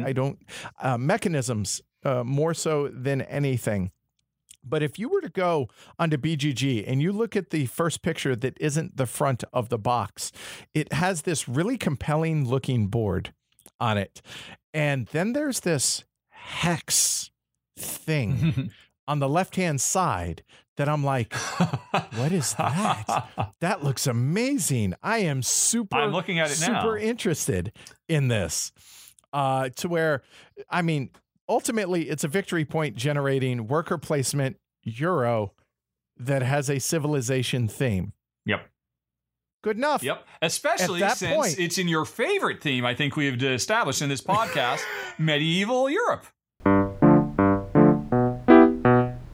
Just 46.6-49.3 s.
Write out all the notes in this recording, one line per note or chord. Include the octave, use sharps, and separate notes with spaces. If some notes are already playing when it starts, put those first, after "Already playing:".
G2
D3 F3 A3
G2
D3 F3 A3
B2
B3 E4 G4
B2